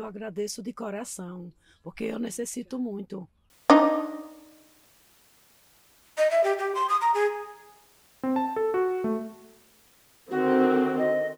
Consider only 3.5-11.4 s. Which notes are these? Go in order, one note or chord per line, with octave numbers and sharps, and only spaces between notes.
D4 D#4
D#5
E5
G4
G4
C6
D#6
A#5
G#4
C4
A5
A4
F#4
A3
D3 D#3 C4 F#4
D#5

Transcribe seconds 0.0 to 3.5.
agradeço de coração, porque eu necessito muito.